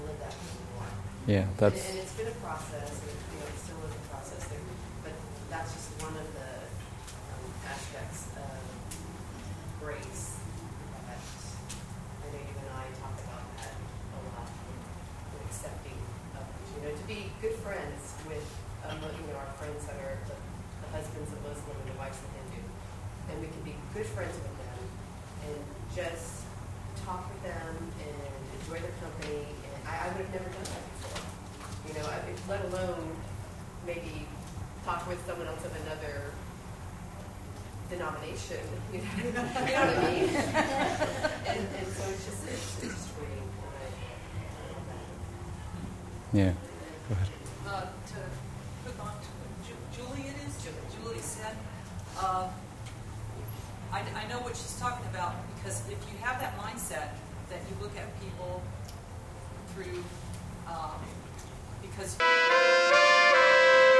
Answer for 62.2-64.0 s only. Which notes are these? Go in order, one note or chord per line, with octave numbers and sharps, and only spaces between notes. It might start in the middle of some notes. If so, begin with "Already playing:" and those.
Already playing: E4 B4
F4 C5
F4 D5
E4 C5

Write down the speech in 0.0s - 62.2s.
live that way anymore. Yeah, And, that's and it's been a process, and you know, it still a process. There, but that's just one of the um, aspects of grace that I know you and I talk about that a lot. And accepting others, you know, to be good friends with, um, you know, our friends that are the, the husbands of Muslim and the wives of Hindu, and we can be good friends with them and just talk with them and enjoy their company. And I, I would have never done that before. You know, I, let alone maybe talk with someone else of another denomination. You know, you know what I mean? and, and so it's just it's, it's just freeing. And I, I love that. yeah. Go ahead. uh, to hook on to what Ju- Julie it is, Julie said, uh, I, I know what she's talking about because if you have that mindset that you look at people through, um, because